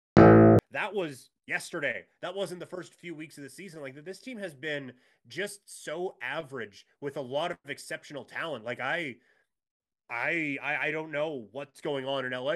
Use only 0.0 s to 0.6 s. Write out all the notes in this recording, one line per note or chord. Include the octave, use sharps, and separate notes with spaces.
A1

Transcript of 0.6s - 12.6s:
That was yesterday. That wasn't the first few weeks of the season. Like this team has been just so average with a lot of exceptional talent. Like I I, I, don't know what's going on in LA.